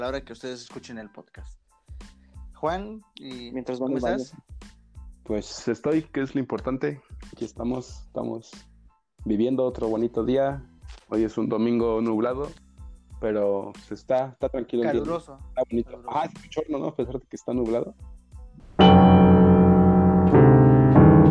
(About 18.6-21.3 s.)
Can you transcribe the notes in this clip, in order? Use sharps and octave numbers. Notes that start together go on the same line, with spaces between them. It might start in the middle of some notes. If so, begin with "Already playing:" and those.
F1 F#2 F#4 A4 G5 F#7
D2 G#2 C3
G1 D#2 C#3 E3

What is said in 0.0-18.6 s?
la hora que ustedes escuchen el podcast. Juan, y Mientras ¿cómo estás? Pues estoy, que es lo importante. Aquí estamos, estamos viviendo otro bonito día. Hoy es un domingo nublado, pero se está, está tranquilo. el día. Caluroso. Está bonito. Caluroso. Ah, es chorno, ¿no? A pesar de que está nublado.